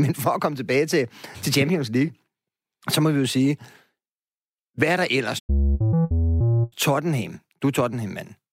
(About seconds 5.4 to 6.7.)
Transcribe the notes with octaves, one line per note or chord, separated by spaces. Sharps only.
C#2
A2
E3
E2
A#2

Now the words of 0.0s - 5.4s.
Men for at komme tilbage til, til Champions League, så må vi jo sige, hvad er der ellers?